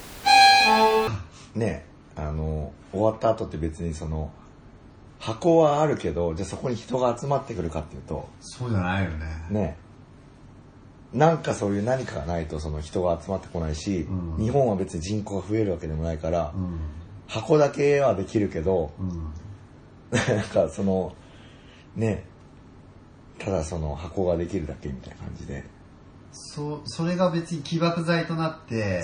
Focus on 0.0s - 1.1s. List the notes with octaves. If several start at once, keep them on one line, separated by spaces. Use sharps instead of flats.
G5 G#5
A3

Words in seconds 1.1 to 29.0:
ね、あの、終わった後って別にその、箱はあるけど、じゃあそこに人が集まってくるかっていうと、そうじゃないよね。ね、なんかそういう何かがないとその人が集まってこないし、うん日本は別に人口が増えるわけでもないから、うん。箱だけはできるけど、うん。なんかその、ね、ただその箱ができるだけみたいな感じで。そ、それが別に起爆剤となって、。